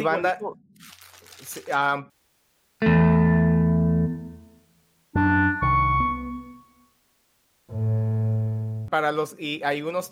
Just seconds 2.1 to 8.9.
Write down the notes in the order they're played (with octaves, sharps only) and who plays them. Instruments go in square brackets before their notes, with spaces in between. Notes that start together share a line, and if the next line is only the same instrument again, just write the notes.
[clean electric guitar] E2 A3
[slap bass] F#2 [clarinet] D4
[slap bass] C2 D#3 [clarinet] C#6
[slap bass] B3
[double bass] A2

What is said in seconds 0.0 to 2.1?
banda- ah,